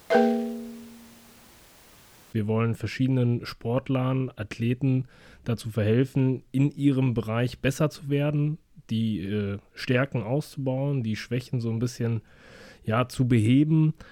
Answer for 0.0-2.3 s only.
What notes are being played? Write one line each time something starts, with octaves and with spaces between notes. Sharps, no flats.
A#3 G#4 A#4 B4 E5